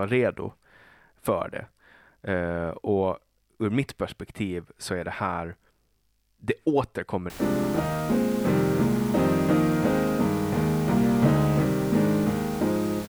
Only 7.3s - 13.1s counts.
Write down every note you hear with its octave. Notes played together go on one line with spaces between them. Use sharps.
C2 C3 F3 G#3 D4
D#2 D#3 A#3 D#4
A#2 G#3 C4
F2 C3 D#3 G3
C2 A#2 G#3
F2 D#3 G3 C4 D#4
F2 D#3 A#3 D#4
D#2 D#3 G#3 C4 D#4
G2 D#3 G#3
D#2 D#3 G#3
C2 A#2 G3 A#3
D2 D3 G#3 D#4
C3 D#3 G3
G#2 D#3 G#3 D4
D#2 D#3 G#3
G#2 F3 G#3 D#4